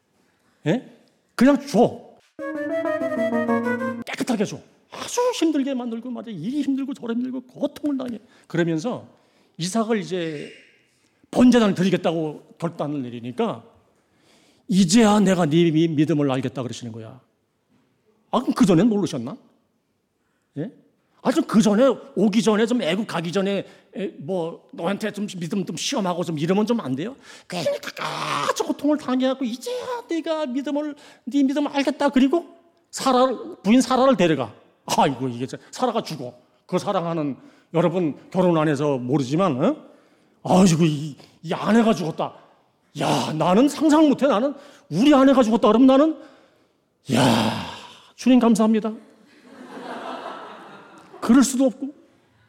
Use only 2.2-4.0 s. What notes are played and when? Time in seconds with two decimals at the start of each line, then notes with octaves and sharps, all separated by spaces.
2.39 D#4 C#5
2.55 D4 D5
2.69 E4 E5
2.85 E4 D#5
3.01 C4 E5
3.09 D#5
3.17 A#3 E5
3.32 A#3 D#5
3.47 A#3 C#5
3.64 B4
3.79 C5